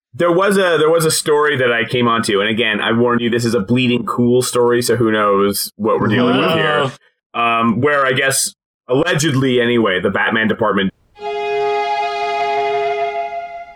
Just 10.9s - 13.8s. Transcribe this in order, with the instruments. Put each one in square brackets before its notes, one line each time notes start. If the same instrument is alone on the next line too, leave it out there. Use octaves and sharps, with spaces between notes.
[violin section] G#4 [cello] F5